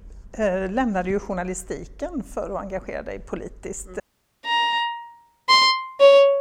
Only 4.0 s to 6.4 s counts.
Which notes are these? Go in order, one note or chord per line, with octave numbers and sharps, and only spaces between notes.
A#5
C6
C#5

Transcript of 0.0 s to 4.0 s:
eh, lämnade ju journalistiken för att engagera dig politiskt. Mm.